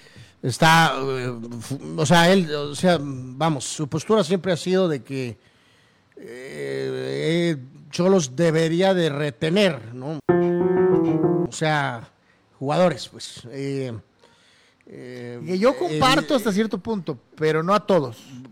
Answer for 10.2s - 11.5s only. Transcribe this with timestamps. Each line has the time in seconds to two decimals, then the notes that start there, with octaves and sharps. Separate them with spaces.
10.29 F3
10.60 F#3
10.77 F#3
10.92 E3
11.08 D#3
11.23 F3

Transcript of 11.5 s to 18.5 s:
O sea, jugadores, pues. eh, eh, Que yo comparto eh, hasta cierto punto, pero no a todos.